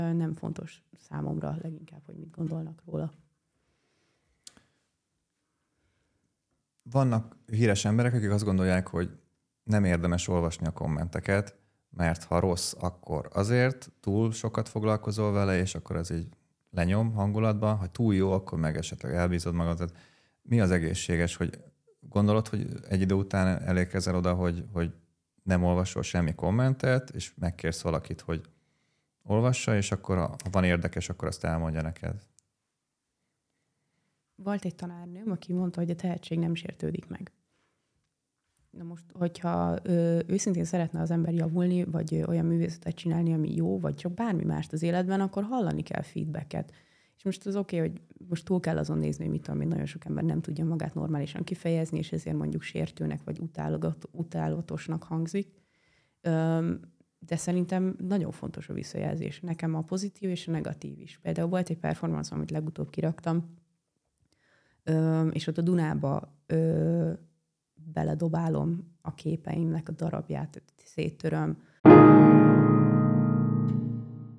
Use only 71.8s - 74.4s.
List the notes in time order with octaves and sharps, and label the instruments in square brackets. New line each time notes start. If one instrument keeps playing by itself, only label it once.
[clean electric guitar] A#2 D3 G#3 [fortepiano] D#3 F4 G#4